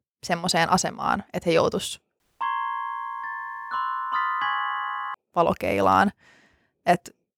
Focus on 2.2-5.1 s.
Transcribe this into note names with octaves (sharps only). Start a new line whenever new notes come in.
A#5 C6 C#6 G#6 C7 G7
A6
B5 C6 D6 E6 F#6
B5 C6 D#6 F6 A6 B6
G#5 C#6 F#6 G#6 B6 F#7